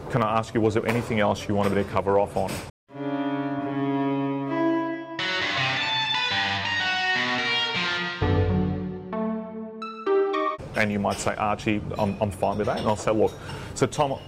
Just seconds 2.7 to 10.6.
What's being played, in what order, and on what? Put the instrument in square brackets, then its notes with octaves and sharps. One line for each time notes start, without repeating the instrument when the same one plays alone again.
[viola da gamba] C#3 D4
C#3
E4
[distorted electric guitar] F#3
G2
C3
A5
B4
G2
A#5
F#4
B2
A#4
F3
[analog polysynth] G#1 F#2 D3 B3 D4 A4
F#3
A3
E6
D#4 G4
D#5 C#6 D6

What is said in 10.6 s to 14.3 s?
And you might say, Archie, I'm, I'm fine with that. And I'll say, look, so Tom,